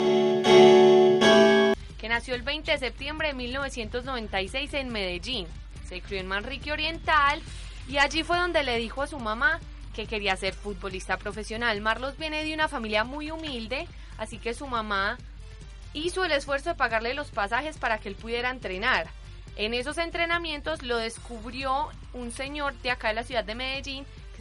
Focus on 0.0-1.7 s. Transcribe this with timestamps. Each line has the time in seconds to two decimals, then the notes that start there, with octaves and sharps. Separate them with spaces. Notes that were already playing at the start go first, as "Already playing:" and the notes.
Already playing: D3 F#3 A3 C#4 F#4
0.44 D3 F#3 A3 C#4 F#4
1.21 A3 C#4 E4 G4 C#5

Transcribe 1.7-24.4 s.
que nació el 20 de septiembre de 1996 en Medellín. Se crió en Manrique Oriental y allí fue donde le dijo a su mamá que quería ser futbolista profesional. Marlos viene de una familia muy humilde, así que su mamá hizo el esfuerzo de pagarle los pasajes para que él pudiera entrenar. En esos entrenamientos lo descubrió un señor de acá de la ciudad de Medellín que